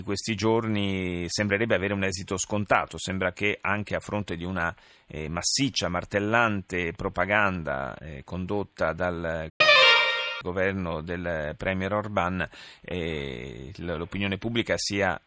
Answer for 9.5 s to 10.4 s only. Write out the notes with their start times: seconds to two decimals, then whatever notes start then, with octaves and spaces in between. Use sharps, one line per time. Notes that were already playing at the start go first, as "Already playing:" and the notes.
9.61 D#5
9.68 D5
9.76 C5
9.82 A#4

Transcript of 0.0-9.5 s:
questi giorni, sembrerebbe avere un esito scontato. Sembra che anche a fronte di una eh, massiccia, martellante propaganda eh, condotta dal